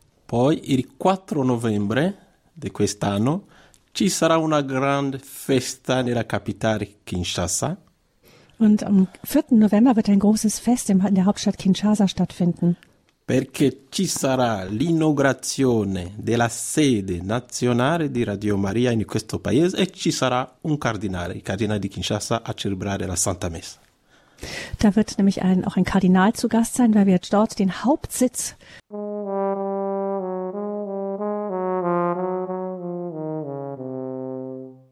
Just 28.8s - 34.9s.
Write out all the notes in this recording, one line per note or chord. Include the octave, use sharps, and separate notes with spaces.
G#3
G3
G3
F#3
G#3
G3
G#3
F#3
F3
F#3
F#3
F3
D#3
C#3
C3